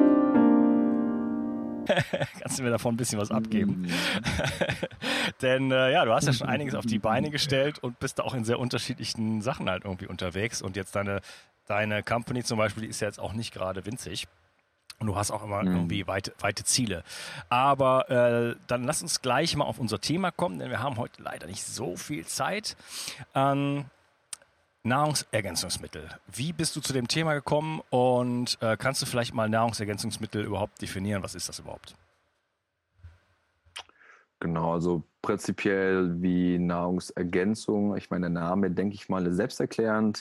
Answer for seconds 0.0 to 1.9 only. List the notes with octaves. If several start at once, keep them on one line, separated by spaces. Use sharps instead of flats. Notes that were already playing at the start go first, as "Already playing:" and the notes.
Already playing: C4 D4 D#4 F4 G4
A#3 D4